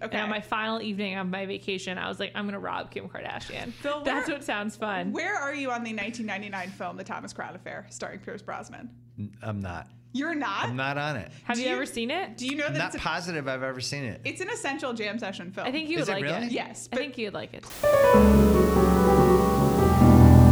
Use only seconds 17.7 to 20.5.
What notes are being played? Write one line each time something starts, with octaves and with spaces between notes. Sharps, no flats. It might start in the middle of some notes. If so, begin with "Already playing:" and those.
D5
C#5
B4
C#2 A4
C#3 F#3
C#2 F#4
C#3 F#3 G4
C#2 B4
G4
C#3 F#3 F#4
F#4
C#2
C#3 F#3
E1 G4
E2 B2 G3 D4
E1